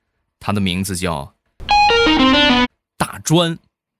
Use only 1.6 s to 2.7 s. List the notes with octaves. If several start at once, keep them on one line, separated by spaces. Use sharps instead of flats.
G#5
A#4
D#4
C4
D4
B3